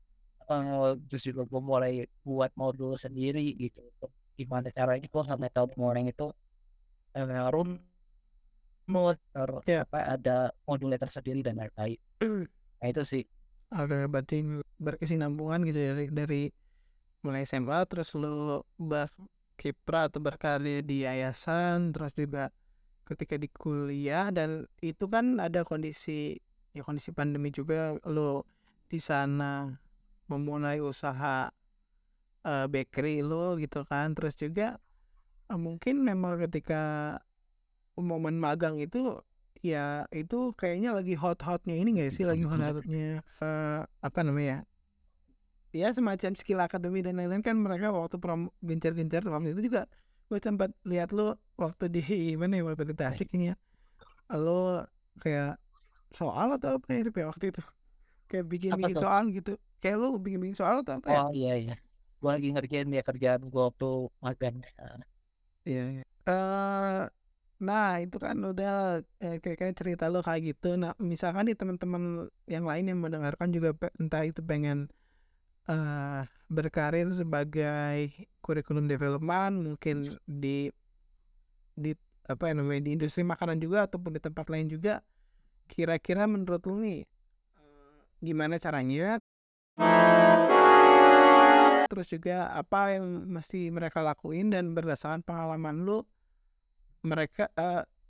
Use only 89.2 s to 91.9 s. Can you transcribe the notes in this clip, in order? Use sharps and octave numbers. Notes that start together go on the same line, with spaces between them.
E3 F3 A3 D#4 E4
A#3 C#4 D4 F#4 G#4